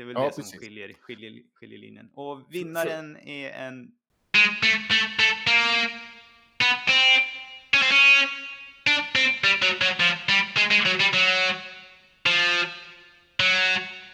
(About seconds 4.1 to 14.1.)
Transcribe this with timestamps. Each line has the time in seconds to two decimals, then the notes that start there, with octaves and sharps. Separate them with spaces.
4.35 G#3
4.63 A3
4.91 A3
5.19 A3
5.47 A#3
6.61 B3
6.89 C4
7.74 C#4
7.82 C4
7.91 C#4
8.87 D4
9.15 C4
9.44 G3
9.62 F#3
9.82 F#3
10.00 F3
10.29 G3
10.57 G#3
10.71 G#3
10.85 F#3
11.00 G3
11.13 F#3
12.26 F3
13.40 F#3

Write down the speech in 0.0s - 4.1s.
väl Ja, det som precis. skiljer, skiljer, skiljer linjen. Och vinnaren är en